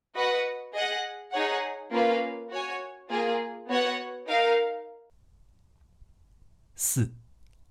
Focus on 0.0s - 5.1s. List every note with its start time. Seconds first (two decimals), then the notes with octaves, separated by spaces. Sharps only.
0.15 F#4 B4 D#5 F#5
0.73 G#4 D#5 F#5
1.32 D#4 G#4 C#5 F#5
1.91 A#3 C#4 F4 B4 F5
2.51 F#4 C#5 G#5
3.10 A#3 F4 G#4
3.69 B3 F#4 C#5 F#5
4.27 D#4 A#4 F5